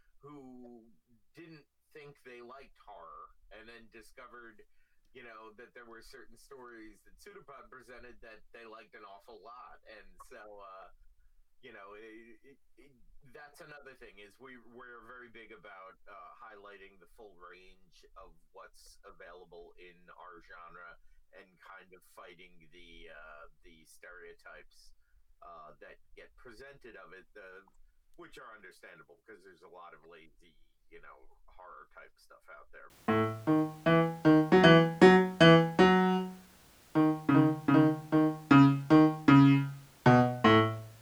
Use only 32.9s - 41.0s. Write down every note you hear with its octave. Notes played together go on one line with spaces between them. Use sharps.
A2
D#3
E3
D#3
F#3
E3
F#3
E3
F#3
D#3
C#3
D#3
C#3
D#3
D#3
C#3
D#3
C#3
B2
A2